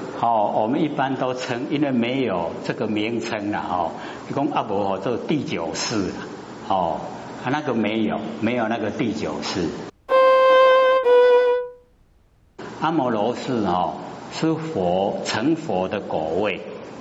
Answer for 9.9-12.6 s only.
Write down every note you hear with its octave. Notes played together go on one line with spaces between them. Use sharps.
C5
B4